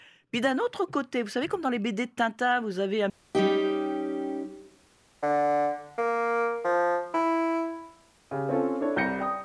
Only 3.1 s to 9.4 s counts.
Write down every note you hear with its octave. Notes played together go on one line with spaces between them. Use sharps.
G3 C#4 D#4 G4
D3
A#3
F3
E4
C#3 G4
C4 C#4 F4 A4
D4 E4 A4 C#5
C2 G3 G6 A#6 C#7
D5 G5 D#6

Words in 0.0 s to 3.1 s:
Puis d'un autre côté, vous savez, comme dans les BD de Tintin, vous avez un